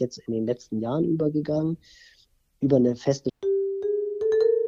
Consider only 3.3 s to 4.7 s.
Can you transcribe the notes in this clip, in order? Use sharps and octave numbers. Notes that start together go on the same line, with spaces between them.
G4
G#4
A4
A4
A#4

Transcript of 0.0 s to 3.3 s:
jetzt in den letzten Jahren übergegangen, über eine feste